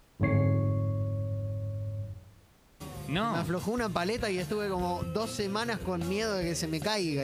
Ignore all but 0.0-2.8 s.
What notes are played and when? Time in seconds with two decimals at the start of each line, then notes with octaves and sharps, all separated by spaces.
0.20 G1 F2 G#2 C#5 C7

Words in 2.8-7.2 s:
Me No. aflojó una paleta y estuve como dos semanas con miedo de que se me caiga